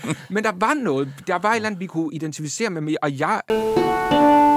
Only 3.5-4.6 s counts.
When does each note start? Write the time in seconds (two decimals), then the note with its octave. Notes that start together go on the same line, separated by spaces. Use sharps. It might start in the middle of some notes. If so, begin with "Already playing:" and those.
Already playing: A3
3.76 F#4
4.11 D4